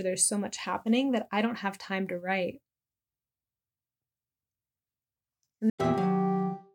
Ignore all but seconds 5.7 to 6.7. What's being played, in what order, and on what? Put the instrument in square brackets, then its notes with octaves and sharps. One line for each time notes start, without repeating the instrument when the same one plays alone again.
[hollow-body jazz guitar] E2 A#2 E5 [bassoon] G4
[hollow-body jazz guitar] D#3 F#3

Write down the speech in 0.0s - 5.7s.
there's so much happening that I don't have time to write. And